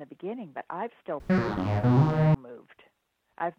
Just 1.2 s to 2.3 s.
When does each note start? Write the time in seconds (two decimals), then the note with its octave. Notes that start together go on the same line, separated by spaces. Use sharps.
1.29 F#3
1.38 A#2
1.47 G#2
1.57 F#2
1.65 G#2
1.83 B2
1.97 C#3
2.01 D#3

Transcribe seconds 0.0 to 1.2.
the beginning, but I've still